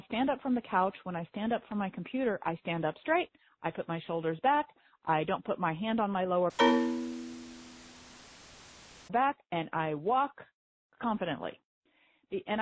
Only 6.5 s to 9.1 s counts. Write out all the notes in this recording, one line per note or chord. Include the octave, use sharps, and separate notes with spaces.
B3 E4 A#4 C#5 A#5 B5